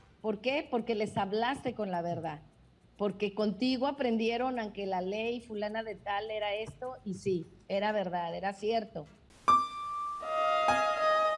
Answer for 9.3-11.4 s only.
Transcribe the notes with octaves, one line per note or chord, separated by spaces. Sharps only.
D6
D#5 F5
G#5
D#5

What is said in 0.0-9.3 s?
¿Por qué? Porque les hablaste con la verdad. Porque contigo aprendieron aunque la ley fulana de tal era esto y sí, era verdad, era cierto.